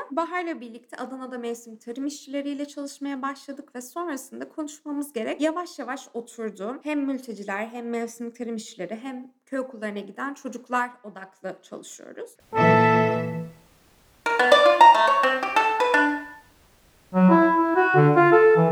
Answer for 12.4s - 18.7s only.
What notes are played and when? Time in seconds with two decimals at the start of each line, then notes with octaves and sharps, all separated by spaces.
12.54 A#2 E3 A4 E5
14.26 A#4
14.39 B3
14.52 D5
14.66 F4
14.81 A#5
14.94 A3
15.07 C#5
15.23 C4
15.43 G4
15.56 A4
15.80 B4
15.94 D4
17.14 F#3
17.29 E4
17.56 E4
17.76 F#4
17.96 D3
18.16 F4
18.32 A4
18.56 E3